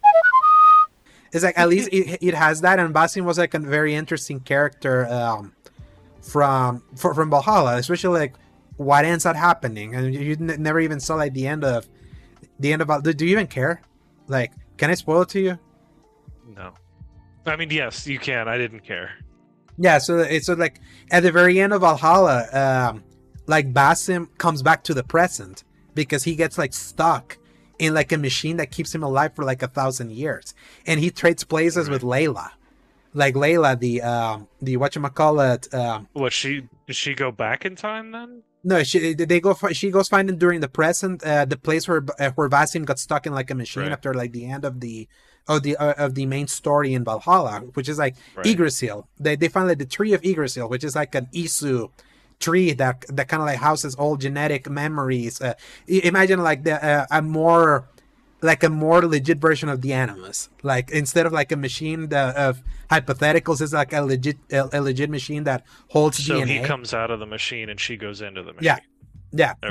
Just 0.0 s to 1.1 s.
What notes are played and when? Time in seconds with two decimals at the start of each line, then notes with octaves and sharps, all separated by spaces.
0.04 G#5
0.14 E5
0.23 F#6
0.33 C6
0.42 D#6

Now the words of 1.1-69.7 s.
it's like at least it, it has that and Basim was like a very interesting character um from for, from Valhalla, especially like what ends up happening, and you n- never even saw like the end of the end of. Do, do you even care? Like, can I spoil it to you? No. I mean, yes, you can. I didn't care. Yeah, so it's so like at the very end of Valhalla, um, like Basim comes back to the present because he gets like stuck in like a machine that keeps him alive for like a thousand years, and he trades places with Layla, like Layla, the um, the what you call it, um, What she did she go back in time then? No, she they go. She goes finding during the present, uh, the place where uh, where Basim got stuck in like a machine Right. after like the end of the of the uh, of the main story in Valhalla, which is like Right. Yggdrasil. They they find like the tree of Yggdrasil, which is like an Isu tree that that kind of like houses all genetic memories. Uh, imagine like the uh, a more like a more legit version of the Animus. Like instead of like a machine that, of hypotheticals, it's like a legit a, a legit machine that holds So DNA. he comes out of the machine and she goes into the machine. Yeah. Yeah, Okay.